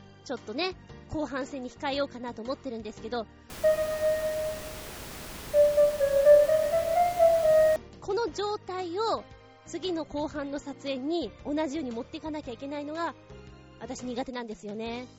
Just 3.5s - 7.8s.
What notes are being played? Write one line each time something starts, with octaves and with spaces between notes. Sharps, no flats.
D#5
D5
D5
C#5
D5
D#5
E5
F5
E5
D#5